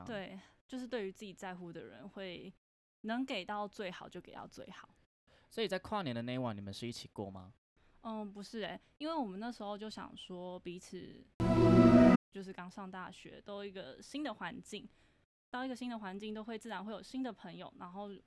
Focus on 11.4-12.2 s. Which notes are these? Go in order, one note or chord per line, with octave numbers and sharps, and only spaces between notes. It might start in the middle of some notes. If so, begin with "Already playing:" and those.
Already playing: A#2 F#3 B3 E4 E5
D#4 D#5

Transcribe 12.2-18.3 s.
就是刚上大学，都一个新的环境，到一个新的环境都会自然会有新的朋友，然后